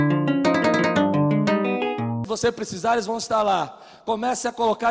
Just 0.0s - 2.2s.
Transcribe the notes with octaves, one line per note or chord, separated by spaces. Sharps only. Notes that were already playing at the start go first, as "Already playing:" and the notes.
Already playing: D3 E4
F3
C#4
F3 D#4
E4
A#3 D#4
E4
F3 D#4
G2 D4
D3
G#3
G3 D#4
B3
G#4
A#2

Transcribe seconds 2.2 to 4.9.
você precisar, eles vão estar lá. Comece a colocar